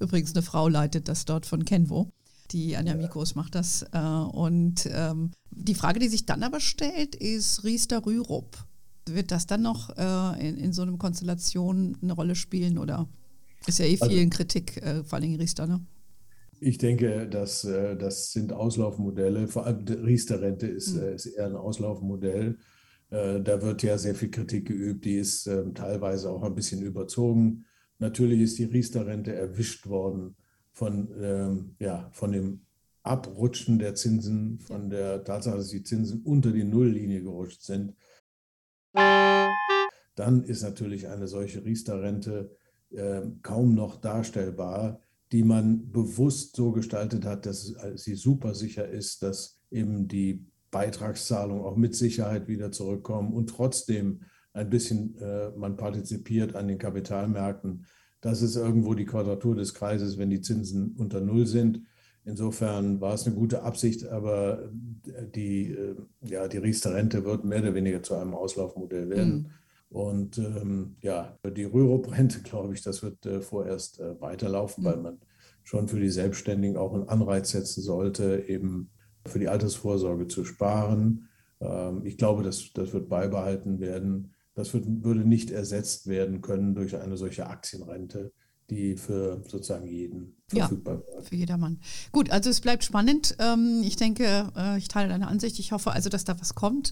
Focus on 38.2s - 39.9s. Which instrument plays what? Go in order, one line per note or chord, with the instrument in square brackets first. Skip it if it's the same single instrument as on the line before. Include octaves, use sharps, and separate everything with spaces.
[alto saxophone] G3 [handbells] G#5 C6 A6
[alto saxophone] G4